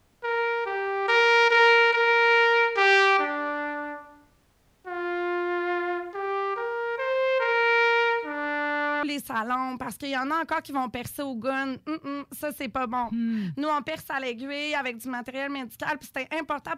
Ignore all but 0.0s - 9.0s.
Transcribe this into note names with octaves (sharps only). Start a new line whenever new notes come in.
A#4
G4
A#4
A#4
A#4
G4
D4
F4
G4
A#4
C5
A#4
D4